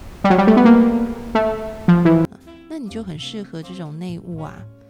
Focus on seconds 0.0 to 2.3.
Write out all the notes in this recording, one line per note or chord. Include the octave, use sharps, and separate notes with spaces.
G3
F#3
G3
A3
B3
A#3
A3
F3
E3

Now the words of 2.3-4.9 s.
那你就很适合这种内务啊，